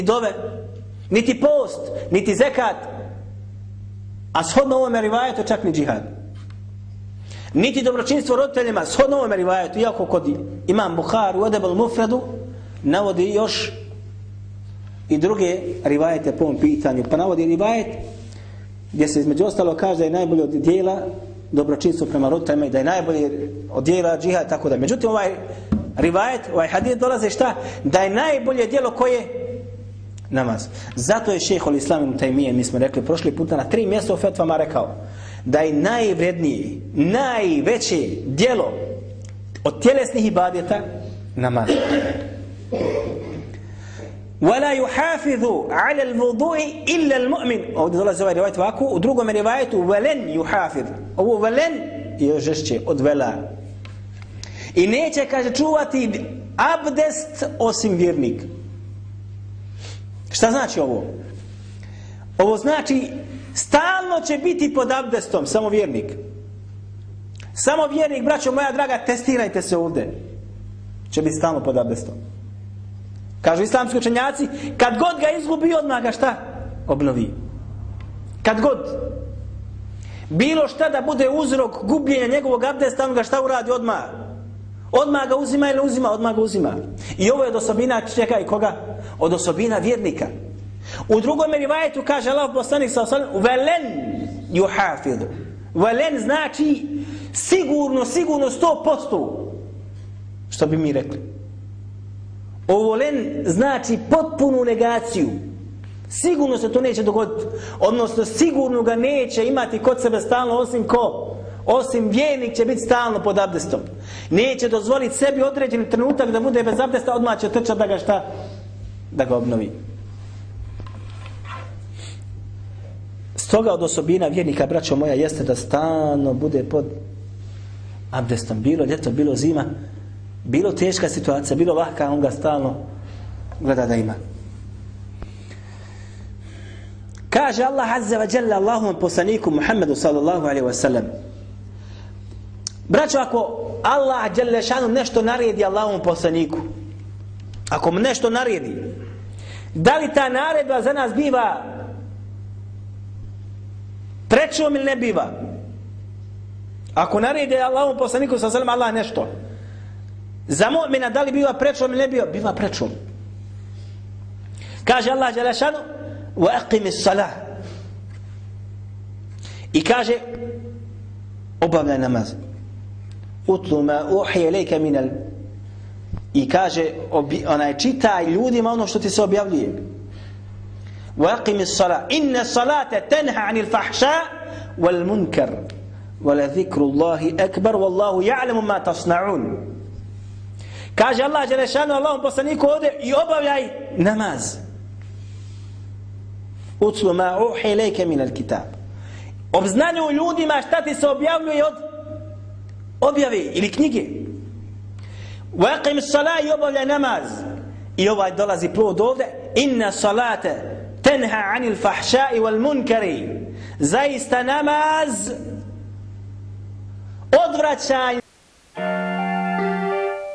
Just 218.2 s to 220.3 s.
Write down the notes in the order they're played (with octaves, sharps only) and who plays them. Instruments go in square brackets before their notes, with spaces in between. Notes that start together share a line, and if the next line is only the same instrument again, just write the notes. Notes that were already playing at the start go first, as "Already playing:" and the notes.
[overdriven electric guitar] F#3 A#4 [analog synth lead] D#5 [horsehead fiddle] F5 A5
[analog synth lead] G5
[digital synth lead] G4
[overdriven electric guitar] D5